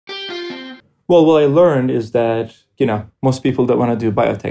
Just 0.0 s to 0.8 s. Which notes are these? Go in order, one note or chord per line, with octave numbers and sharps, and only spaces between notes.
G4
F4
C4